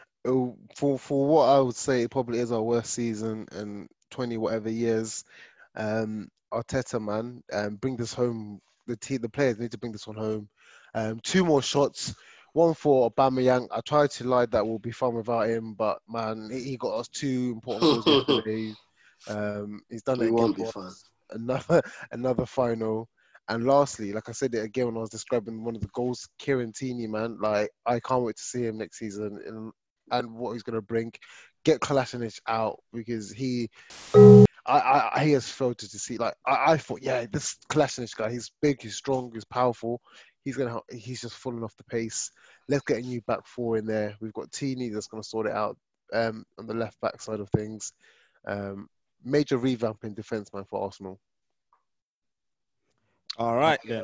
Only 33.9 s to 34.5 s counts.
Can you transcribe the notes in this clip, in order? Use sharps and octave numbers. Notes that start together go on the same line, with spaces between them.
B2 G3 G#4